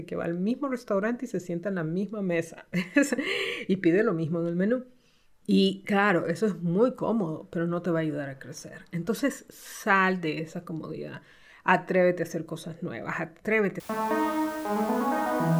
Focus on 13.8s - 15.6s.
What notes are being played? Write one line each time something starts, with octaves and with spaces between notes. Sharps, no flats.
A3
D#4
G#3
A3
B3
C#4
D#4
B3
E3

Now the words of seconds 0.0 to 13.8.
que va al mismo restaurante y se sienta en la misma mesa y pide lo mismo en el menú. Y claro, eso es muy cómodo, pero no te va a ayudar a crecer. Entonces, sal de esa comodidad. Atrévete a hacer cosas nuevas, atrévete